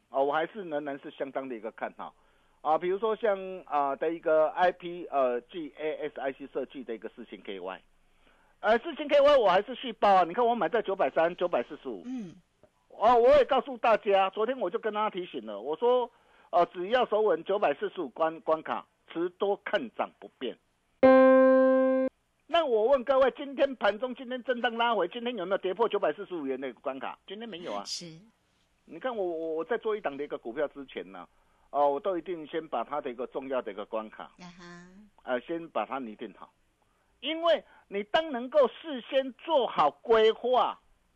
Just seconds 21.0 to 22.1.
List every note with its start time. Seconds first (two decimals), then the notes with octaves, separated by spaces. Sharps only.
21.03 C4